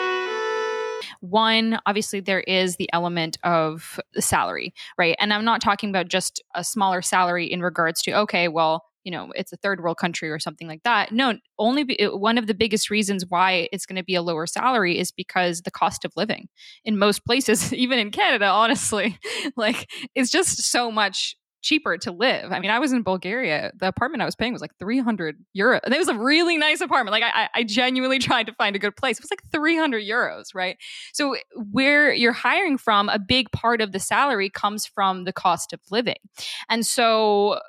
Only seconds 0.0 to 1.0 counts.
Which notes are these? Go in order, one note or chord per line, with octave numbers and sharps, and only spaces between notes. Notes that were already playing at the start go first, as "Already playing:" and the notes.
Already playing: F#4 B4
A4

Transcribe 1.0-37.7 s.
one, obviously there is the element of the salary, right? And I'm not talking about just a smaller salary in regards to okay, well, you know, it's a third world country or something like that. No, only be, one of the biggest reasons why it's going to be a lower salary is because the cost of living in most places, even in Canada, honestly, like it's just so much cheaper to live. I mean, I was in Bulgaria. The apartment I was paying was like 300 euro. And it was a really nice apartment. Like I, I genuinely tried to find a good place. It was like 300 euros, right? So where you're hiring from, a big part of the salary comes from the cost of living. And so